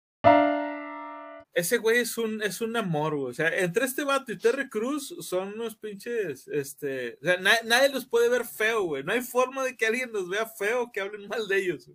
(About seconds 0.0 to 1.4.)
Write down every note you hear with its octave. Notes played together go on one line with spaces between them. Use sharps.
D4 E5 F5 A#5